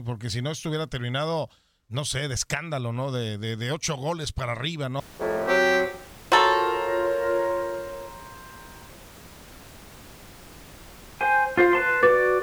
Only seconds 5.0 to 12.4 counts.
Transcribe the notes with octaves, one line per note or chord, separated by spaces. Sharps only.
C2 F2 A2
F#3 C4 G4
F4 F#4 A4 A#4 C5 C#5 A#5
C5 G5 G#5
F4 C5 A6
B4 A5 C6
F#4 B4 D5 D6 A6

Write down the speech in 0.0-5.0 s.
porque si no estuviera terminado, no sé, de escándalo, ¿no? De, de, de ocho goles para arriba, ¿no?